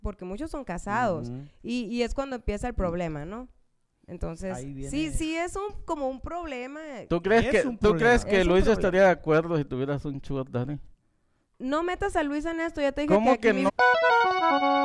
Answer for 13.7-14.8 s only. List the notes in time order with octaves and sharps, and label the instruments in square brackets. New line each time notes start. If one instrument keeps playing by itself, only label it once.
[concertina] B4 [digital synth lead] F#5
[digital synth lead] E5
[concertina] B4
[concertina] A#4 [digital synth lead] F#5
[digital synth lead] F#5
[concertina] F#4
[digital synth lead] F#5
[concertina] E4
C#4
C#4